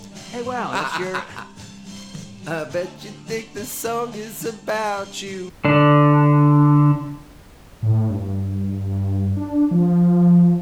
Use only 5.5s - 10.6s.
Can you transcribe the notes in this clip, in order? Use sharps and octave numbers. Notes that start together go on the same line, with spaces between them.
D3 D4
A2
G2
D4
F3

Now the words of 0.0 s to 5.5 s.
Hey, wow, that's your. I bet you think the song is about you.